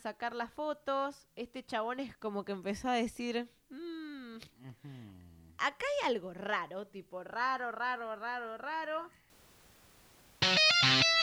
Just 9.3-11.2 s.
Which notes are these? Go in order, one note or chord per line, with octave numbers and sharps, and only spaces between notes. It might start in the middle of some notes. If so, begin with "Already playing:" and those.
F#3
D#5
F5
C3
E5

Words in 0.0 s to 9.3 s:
sacar las fotos. Este chabón es como que empezó a decir, "Mm, acá hay algo raro, tipo raro, raro, raro, raro.